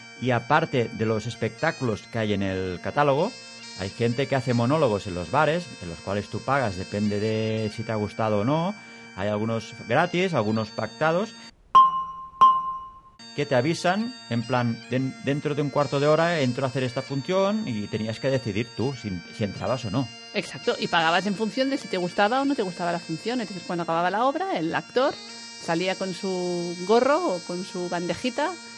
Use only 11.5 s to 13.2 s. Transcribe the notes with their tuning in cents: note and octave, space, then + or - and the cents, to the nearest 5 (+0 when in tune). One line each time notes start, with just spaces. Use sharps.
C6 +10
C6 +5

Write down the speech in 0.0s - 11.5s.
y aparte de los espectáculos que hay en el catálogo, hay gente que hace monólogos en los bares, en los cuales tú pagas, depende de si te ha gustado o no. Hay algunos gratis, algunos pactados,